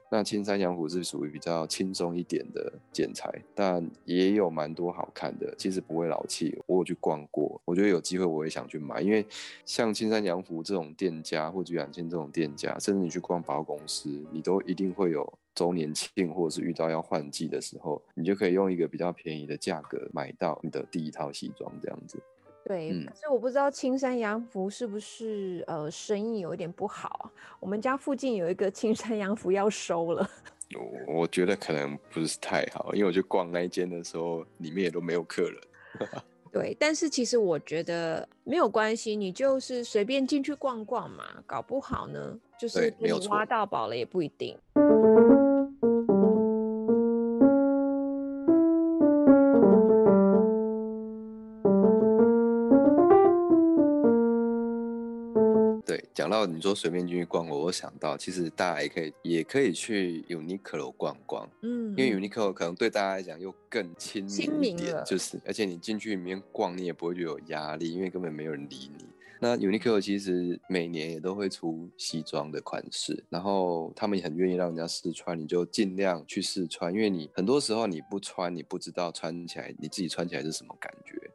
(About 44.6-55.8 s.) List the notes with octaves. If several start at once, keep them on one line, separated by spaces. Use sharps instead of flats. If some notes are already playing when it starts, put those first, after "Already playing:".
D4
A3
A3
A#3
C#4
A#3
G3
A3
A3
A#3
C#4
E4
D4
C#4
A#3
G3
A3
A3
G3
A3
G3
A3
A3
A#3
C#4
D4
F4
G4
F4
E4
D4
A#3
A3
A3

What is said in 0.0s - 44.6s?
那青山洋服是属于比较轻松一点的剪裁，但也有蛮多好看的，其实不会老气。我有去逛过，我觉得有机会我也想去买，因为 像青山洋服这种店家或 G 两千这种店家，甚至你去逛百货公司，你都一定会有。周年庆或者是遇到要换季的时候，你就可以用一个比较便宜的价格买到你的第一套西装，这样子。对，可是我不知道青山洋服是不是呃生意有一点不好。我们家附近有一个青山洋服要收了。我我觉得可能不是太好，因为我去逛那一间的时候，里面也都没有客人。对，但是其实我觉得没有关系，你就是随便进去逛逛嘛，搞不好呢，就是给你挖到宝了也不一定。